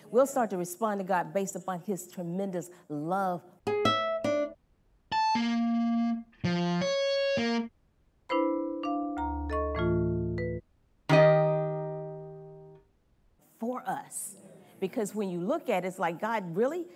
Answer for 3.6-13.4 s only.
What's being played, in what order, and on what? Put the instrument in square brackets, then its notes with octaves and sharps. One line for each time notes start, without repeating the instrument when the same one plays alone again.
[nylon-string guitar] G#4
E5
D4
[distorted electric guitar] A5
A#3
F3
C#5
A#3
[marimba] D4 E4 B4 C5 B5
D4 F5
D2 A#5
A4 D#5 C#6
A2 E3 A3 F4
B4
[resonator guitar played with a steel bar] D#3 G4 D#5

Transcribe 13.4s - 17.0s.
for us. Because when you look at it, it's like, God, really?